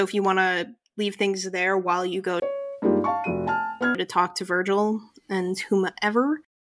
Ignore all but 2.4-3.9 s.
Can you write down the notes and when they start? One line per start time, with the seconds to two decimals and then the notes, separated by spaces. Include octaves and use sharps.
2.42 C#5
2.82 G2 G#3 A#3 D#4 F4 G4
3.04 F5 A5 C#6
3.24 F1 F#4 D#7
3.46 G#5 A5 F6
3.81 B3 F6 G#6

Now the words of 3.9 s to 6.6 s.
to talk to Virgil and whomever,